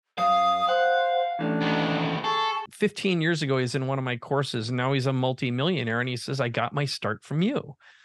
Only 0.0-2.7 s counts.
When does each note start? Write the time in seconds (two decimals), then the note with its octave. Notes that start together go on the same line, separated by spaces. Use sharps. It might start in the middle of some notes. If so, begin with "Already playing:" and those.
0.18 F#2 F5 D#6
0.69 C5 F#5
1.39 E3 A3 C#4 D4
1.61 D2 D#3
2.24 G#4 A4 C#6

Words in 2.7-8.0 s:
15 years ago, he's in one of my courses and now he's a multimillionaire and he says, I got my start from you.